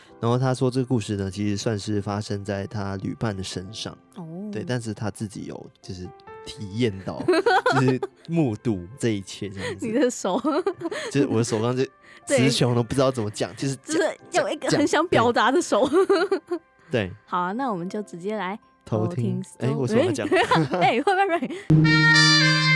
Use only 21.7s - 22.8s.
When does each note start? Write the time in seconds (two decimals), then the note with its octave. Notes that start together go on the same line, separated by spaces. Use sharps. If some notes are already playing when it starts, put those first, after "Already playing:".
Already playing: D#3
21.85 A#4
22.14 D5
22.41 C5